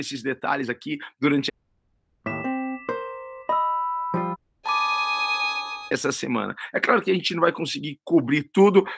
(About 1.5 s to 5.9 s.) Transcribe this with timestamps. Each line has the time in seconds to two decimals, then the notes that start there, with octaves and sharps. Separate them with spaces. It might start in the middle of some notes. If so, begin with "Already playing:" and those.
2.26 D#2 A2 D6 B6 E7
2.44 C4
2.89 A#4 C5
3.49 D#5 B5 E6
4.14 F3 G3 F4
4.66 G#5 A5 B5 D6 D#6